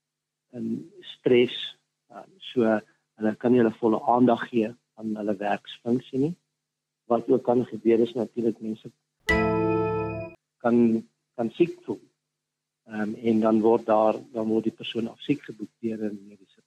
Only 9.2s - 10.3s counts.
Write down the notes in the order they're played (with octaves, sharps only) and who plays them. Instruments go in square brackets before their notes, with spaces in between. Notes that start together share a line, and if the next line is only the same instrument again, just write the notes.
[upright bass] D2 A2 [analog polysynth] F3 E4 D#7 [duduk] A4 [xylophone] B6